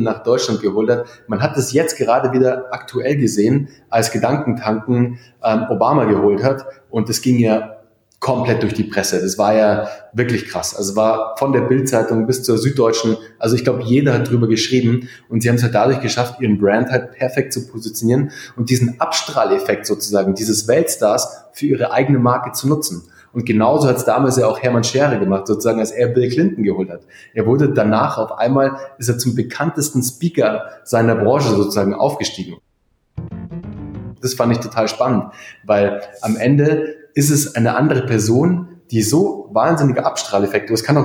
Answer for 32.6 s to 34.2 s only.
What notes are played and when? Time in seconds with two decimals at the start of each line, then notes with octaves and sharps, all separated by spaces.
33.17 F2 A#2 D#3 F3
33.31 A1 F#2 F3 A3
33.50 B1 E3 F3
33.63 F1 D2 G2 G#3
33.76 A1 D#2 G#2 D4
33.94 A#1 G#2 B2 F#3